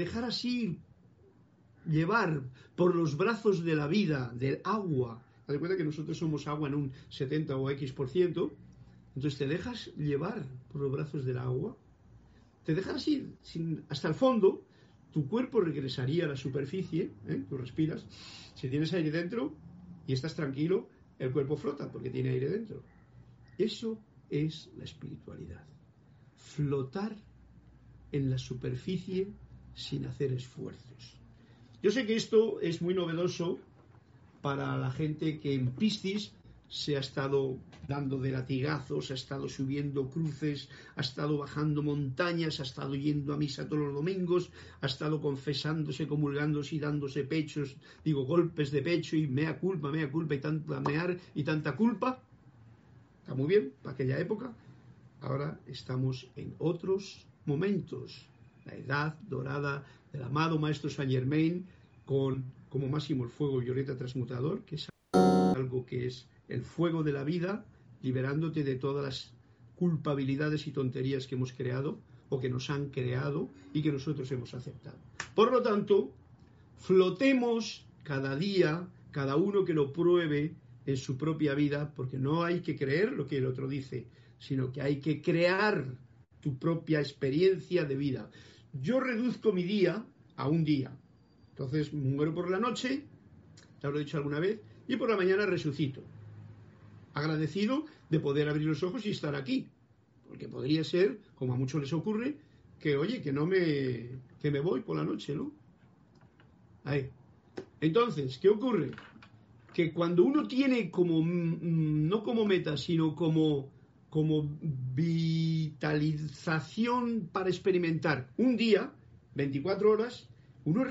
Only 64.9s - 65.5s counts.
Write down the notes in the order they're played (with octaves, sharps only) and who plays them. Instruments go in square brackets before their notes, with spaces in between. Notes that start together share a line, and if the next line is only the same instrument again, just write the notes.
[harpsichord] F#2 F#3 [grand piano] D3 G3 C4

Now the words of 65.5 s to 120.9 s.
algo que es el fuego de la vida, liberándote de todas las culpabilidades y tonterías que hemos creado o que nos han creado y que nosotros hemos aceptado. Por lo tanto, flotemos cada día, cada uno que lo pruebe en su propia vida, porque no hay que creer lo que el otro dice, sino que hay que crear tu propia experiencia de vida. Yo reduzco mi día a un día. Entonces muero por la noche, ya lo he dicho alguna vez, y por la mañana resucito agradecido de poder abrir los ojos y estar aquí. Porque podría ser, como a muchos les ocurre, que oye, que no me, que me voy por la noche, ¿no? Ahí. Entonces, ¿qué ocurre? Que cuando uno tiene como, mm, no como meta, sino como, como vitalización para experimentar un día, 24 horas, uno es